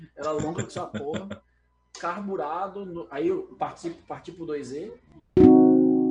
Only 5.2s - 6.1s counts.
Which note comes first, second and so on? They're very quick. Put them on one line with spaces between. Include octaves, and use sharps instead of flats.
F#4 D#4 C4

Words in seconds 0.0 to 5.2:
era longa que sua porra carburado, no, aí eu participo, parti pro 2E,